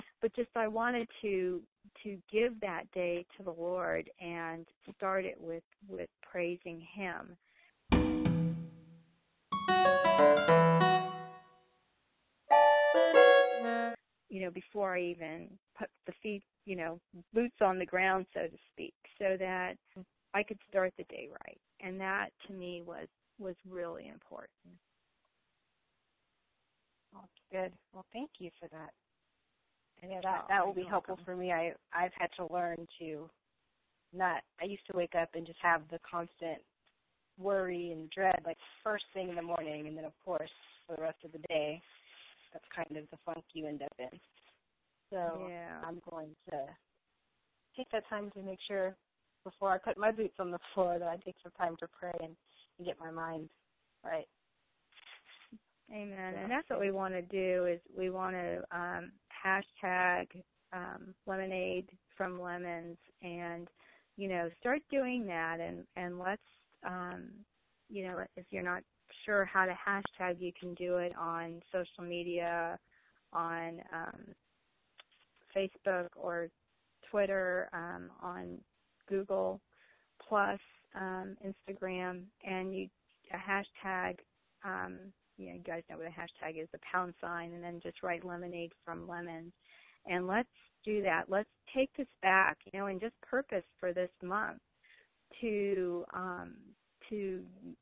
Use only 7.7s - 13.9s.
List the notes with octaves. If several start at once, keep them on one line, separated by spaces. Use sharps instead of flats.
B3 D#4
E3
C#6
F#4
C#5
E4
D3
F5
E3
F#4
D5 F5 G#5 A5
E4 C5
G4 B4 C#5 F#5
A#3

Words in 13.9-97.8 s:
You know, before I even put the feet, you know, boots on the ground so to speak, so that mm-hmm. I could start the day right. And that to me was was really important. Well, good. Well, thank you for that. And yeah, that that will be helpful for me. I I've had to learn to not. I used to wake up and just have the constant worry and dread, like first thing in the morning, and then of course for the rest of the day. That's kind of the funk you end up in. So yeah. I'm going to take that time to make sure before I put my boots on the floor that I take some time to pray and, and get my mind right. Amen. And that's what we want to do is we want to um, hashtag um, lemonade from lemons and you know start doing that and and let's um, you know if you're not sure how to hashtag you can do it on social media on um, Facebook or Twitter um, on Google plus um, Instagram and you a hashtag um, you know, you guys know what a hashtag is, the pound sign, and then just write lemonade from lemons. And let's do that. Let's take this back, you know, and just purpose for this month to um to